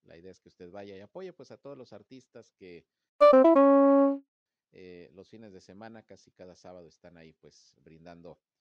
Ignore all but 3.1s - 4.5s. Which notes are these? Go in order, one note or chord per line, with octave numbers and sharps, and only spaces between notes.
D5
C4
E4
C#4